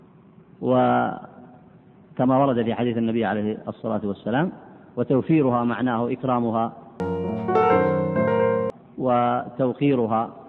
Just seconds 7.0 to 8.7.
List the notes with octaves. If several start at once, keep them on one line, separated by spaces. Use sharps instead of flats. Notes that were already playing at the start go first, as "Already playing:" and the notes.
Already playing: F#2 F3 A#4
A2 F#3
F#4
A4
A#4
F#2 D#3 F#3 C5
A2 F#3 C5
A#4
C5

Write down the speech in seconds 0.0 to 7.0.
وكما ورد في حديث النبي عليه الصلاة والسلام وتوفيرها معناه إكرامها